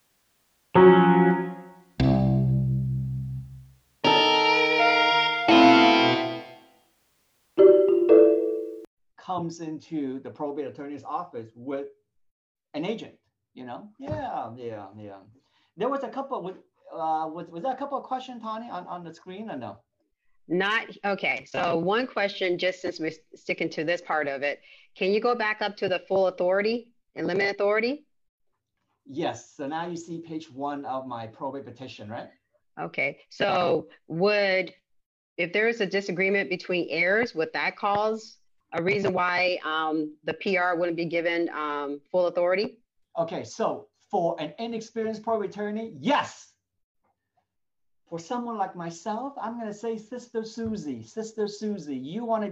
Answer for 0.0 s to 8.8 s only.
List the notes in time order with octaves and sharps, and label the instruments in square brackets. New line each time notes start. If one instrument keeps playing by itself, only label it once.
[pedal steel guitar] F3 C#4 [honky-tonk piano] F#3
[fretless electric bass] C2
[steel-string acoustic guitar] D#3 A4 [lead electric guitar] A#4
[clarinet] F5
[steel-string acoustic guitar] A3 C4 [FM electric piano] E4 [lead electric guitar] F#4 B4
[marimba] E4 F#4 G4 D5
F4
E4 A4 B4 D5 E5